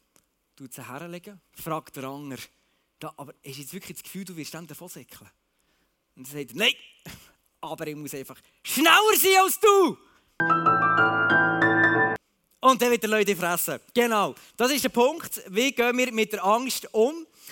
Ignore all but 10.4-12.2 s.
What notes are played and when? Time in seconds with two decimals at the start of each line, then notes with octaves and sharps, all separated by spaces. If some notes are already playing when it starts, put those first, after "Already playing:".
Already playing: E3 G6
10.50 E6
10.66 A2 E6
10.82 D6
10.97 A2 F6
11.30 E3 G6
11.61 A2 A6
11.84 A6
11.95 A2